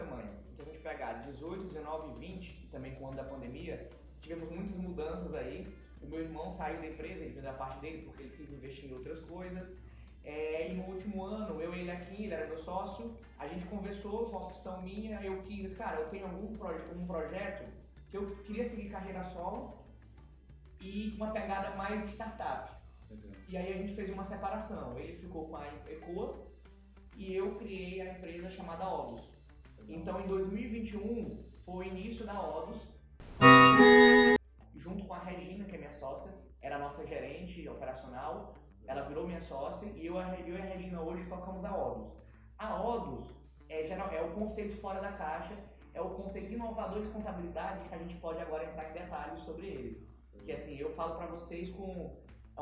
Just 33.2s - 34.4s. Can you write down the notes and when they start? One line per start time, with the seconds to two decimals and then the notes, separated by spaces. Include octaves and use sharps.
33.40 C3 B4 C#6 D#6 F6 A#6
33.74 B3 G#4 A#6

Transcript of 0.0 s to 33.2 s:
tamanho. Então a gente pegar 18, 19 e 20, também com o ano da pandemia, tivemos muitas mudanças aí. O meu irmão saiu da empresa, ele fez a parte dele porque ele quis investir em outras coisas. É, e no último ano, eu e ele aqui, ele era meu sócio, a gente conversou, com a opção minha, eu quis, cara, eu tenho algum proje um projeto que eu queria seguir carreira solo e uma pegada mais startup. E aí a gente fez uma separação. Ele ficou com a Ecoa e eu criei a empresa chamada Odus. Então em 2021 foi o início da Odus,